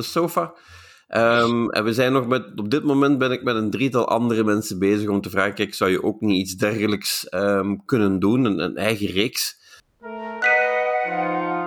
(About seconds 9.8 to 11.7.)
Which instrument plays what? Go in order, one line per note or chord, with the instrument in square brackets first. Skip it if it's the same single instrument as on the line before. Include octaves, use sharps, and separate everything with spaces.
[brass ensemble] A3 A#4
[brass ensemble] B4 D#5 [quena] F#5 [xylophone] F#6 B6 D#7
[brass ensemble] F3 D#4 F4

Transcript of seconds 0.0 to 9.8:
sofa. Um, en we zijn nog met, op dit moment ben ik met een drietal andere mensen bezig om te vragen, kijk, zou je ook niet iets dergelijks um, kunnen doen, een, eigen reeks